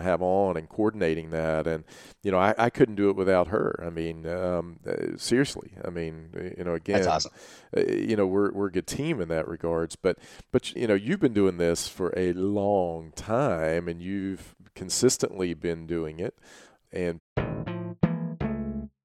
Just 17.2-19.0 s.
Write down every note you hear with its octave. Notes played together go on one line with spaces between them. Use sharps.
D#1 A1 C3 D#3
A2 F3
E3 F3 G#3 A#3
C#2 G#3 A3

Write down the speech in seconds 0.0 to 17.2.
to have on and coordinating that. And, you know, I, I couldn't do it without her. I mean, um, uh, seriously. I mean, you know, again, awesome. uh, you know, we're, we're a good team in that regards. But, but, you know, you've been doing this for a long time and you've consistently been doing it and